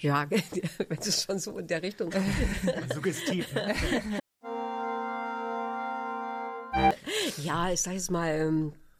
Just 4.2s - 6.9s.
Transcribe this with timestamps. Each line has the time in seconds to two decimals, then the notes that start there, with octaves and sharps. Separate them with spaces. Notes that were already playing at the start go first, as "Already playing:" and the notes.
4.43 A#3 C4 F5
6.73 C2 C3 G5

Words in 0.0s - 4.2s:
Ja, wenn es schon so in der Richtung. Suggestiv. Ne?